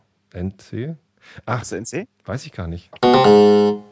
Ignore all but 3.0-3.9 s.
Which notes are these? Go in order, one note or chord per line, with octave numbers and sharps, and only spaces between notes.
B2
C3
G#2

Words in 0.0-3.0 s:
NC? Ach, ist NC? Weiß ich gar nicht.